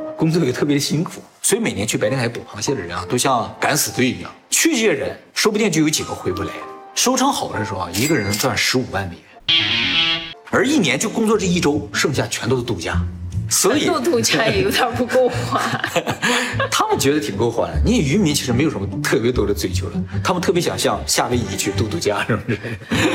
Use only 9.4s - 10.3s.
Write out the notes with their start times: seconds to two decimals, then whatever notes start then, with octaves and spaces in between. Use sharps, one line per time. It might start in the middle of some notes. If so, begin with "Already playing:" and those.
9.49 E3
9.60 G#2
9.72 A#2
9.83 F#2
9.94 E3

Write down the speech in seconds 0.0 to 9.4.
工作也特别的辛苦，所以每年去白天海捕螃蟹的人啊，都像敢死队一样。去这些人，说不定就有几个回不来。收成好的时候啊，一个人能赚十五万美元，